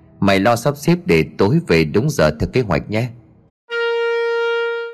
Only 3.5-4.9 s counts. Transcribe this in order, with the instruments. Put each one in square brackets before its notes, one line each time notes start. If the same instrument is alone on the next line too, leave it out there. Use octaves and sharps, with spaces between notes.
[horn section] A#4